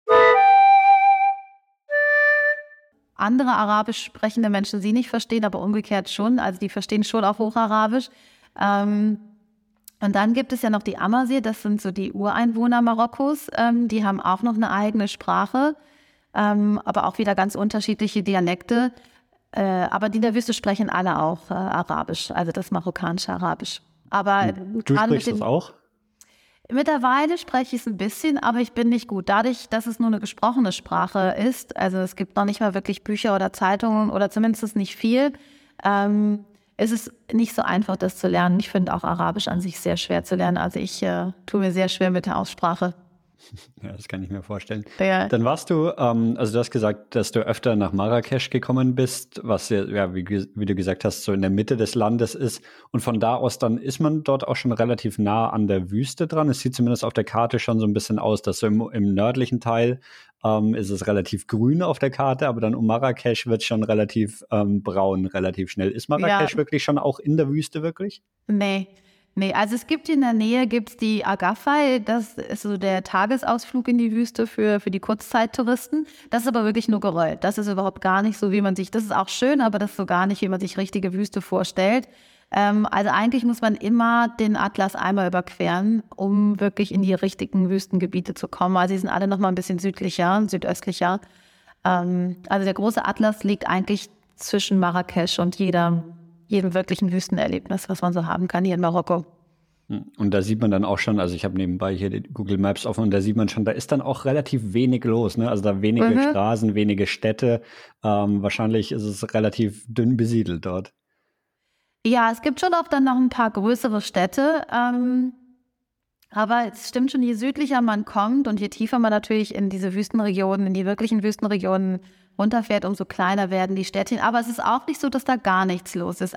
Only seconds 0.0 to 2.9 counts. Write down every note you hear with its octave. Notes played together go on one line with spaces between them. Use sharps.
A4 B4 E5 D#6
G5
D5